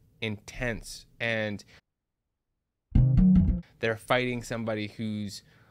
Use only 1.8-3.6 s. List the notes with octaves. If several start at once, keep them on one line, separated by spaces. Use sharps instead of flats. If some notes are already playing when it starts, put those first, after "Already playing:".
C3 D#3
D#3 F#3
E2 E3
E3 F3